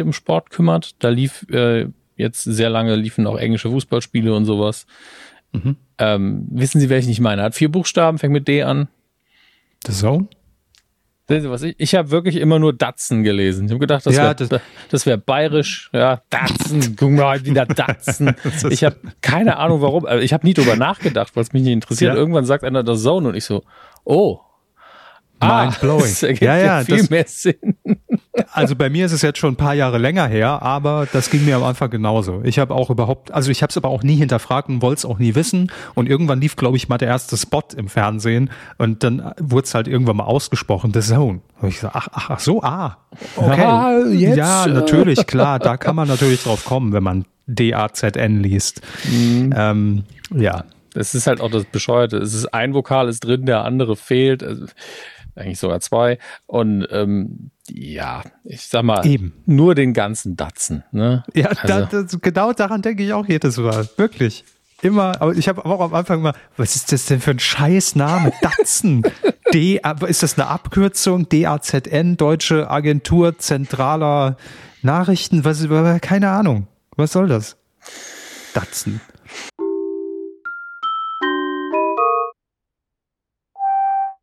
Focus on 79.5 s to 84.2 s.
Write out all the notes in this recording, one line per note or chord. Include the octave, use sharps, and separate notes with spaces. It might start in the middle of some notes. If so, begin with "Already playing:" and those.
E4 G4
F6
E6 G7
D4 F#4 C6 G6 A#6 G7
E4 G4 D#5 B5 D#7
A4 A#4 F5 C#6 D#6 D#7
G5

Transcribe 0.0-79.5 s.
um Sport kümmert. Da lief äh, jetzt sehr lange, liefen auch englische Fußballspiele und sowas. Mhm. Ähm, wissen Sie, welchen ich meine? Hat vier Buchstaben, fängt mit D an. The Zone? Was ich ich habe wirklich immer nur Datsen gelesen. Ich habe gedacht, das ja, wäre das, das wär bayerisch. Ja, Datsen, guck mal wieder Datsen. ich habe keine Ahnung warum. Also ich habe nie drüber nachgedacht, weil es mich nicht interessiert. Ja. Irgendwann sagt einer The Zone und ich so, oh. Mind ah, blowing. Das ergibt ja, ja, viel das, mehr Sinn. Also bei mir ist es jetzt schon ein paar Jahre länger her, aber das ging mir am Anfang genauso. Ich habe auch überhaupt, also ich habe es aber auch nie hinterfragt und wollte es auch nie wissen. Und irgendwann lief, glaube ich, mal der erste Spot im Fernsehen und dann wurde es halt irgendwann mal ausgesprochen, The Zone. Und ich so, ach, ach, ach so, ah, okay. Ah, jetzt, ja, äh. natürlich, klar, da kann man natürlich drauf kommen, wenn man D-A-Z-N liest. Mhm. Ähm, ja, Es ist halt auch das Bescheuerte. Es ist ein Vokal ist drin, der andere fehlt. Also, eigentlich sogar zwei. Und ähm, ja, ich sag mal, Eben. nur den ganzen Datsen. Ne? Ja, Also- da, das, genau daran denke ich auch jedes Mal. Wirklich. Immer, aber ich habe auch am Anfang mal, was ist das denn für ein Scheißname? Datsen. D, aber ist das eine Abkürzung? DAZN, Deutsche Agentur Zentraler Nachrichten? Was, keine Ahnung. Was soll das? Datsen.